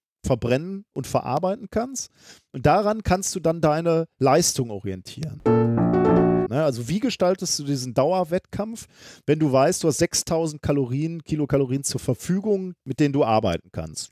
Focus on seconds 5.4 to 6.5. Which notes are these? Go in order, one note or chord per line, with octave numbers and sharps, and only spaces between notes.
A#2 A4
A#1
F#4
A#1 A4
F#4